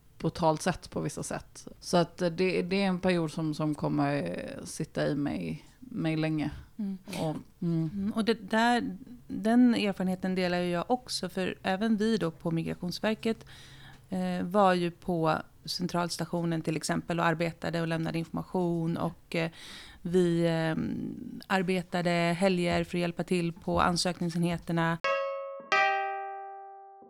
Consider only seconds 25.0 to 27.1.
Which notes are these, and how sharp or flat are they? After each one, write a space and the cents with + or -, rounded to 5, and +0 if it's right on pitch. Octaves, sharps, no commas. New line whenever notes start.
C#5 -20 E5 -45
G4 +0 D#5 +25